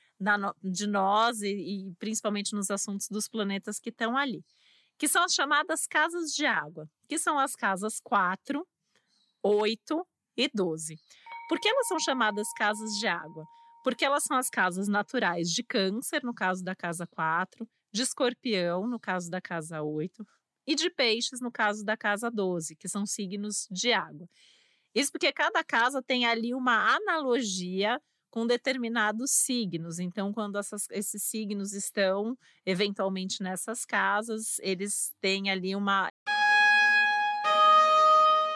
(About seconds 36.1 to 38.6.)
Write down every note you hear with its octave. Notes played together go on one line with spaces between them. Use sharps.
G#5
D#5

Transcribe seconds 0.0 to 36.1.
da, de nós e, e principalmente nos assuntos dos planetas que estão ali. Que são as chamadas casas de água, que são as casas 4, 8 e 12. Por que elas são chamadas casas de água? Porque elas são as casas naturais de Câncer, no caso da casa 4, de Escorpião, no caso da casa 8, e de Peixes, no caso da casa 12, que são signos de água. Isso porque cada casa tem ali uma analogia com determinados signos. Então, quando essas, esses signos estão eventualmente nessas casas, eles têm ali uma